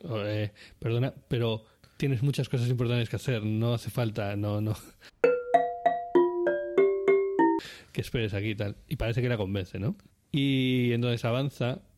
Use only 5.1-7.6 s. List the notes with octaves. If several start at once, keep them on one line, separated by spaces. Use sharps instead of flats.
B4
F5
F5
F4
D5
G4
G4
E4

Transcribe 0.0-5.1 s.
eh, perdona, pero tienes muchas cosas importantes que hacer, no hace falta, no, no,